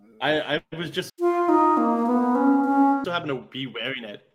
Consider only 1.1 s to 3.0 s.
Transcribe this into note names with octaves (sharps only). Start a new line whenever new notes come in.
F4
D#4
A#3
B3
C#4
C#4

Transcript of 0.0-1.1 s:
I, I was just